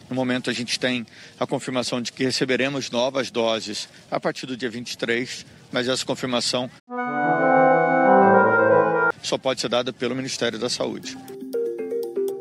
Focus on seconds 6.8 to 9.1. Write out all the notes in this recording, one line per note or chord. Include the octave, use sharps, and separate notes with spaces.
B3
F#5
D3
E3
C4
E3
E3
C4
G3
A2 C5
A#4
A2
A#4
A2 C5
E3 B4
E3
A#4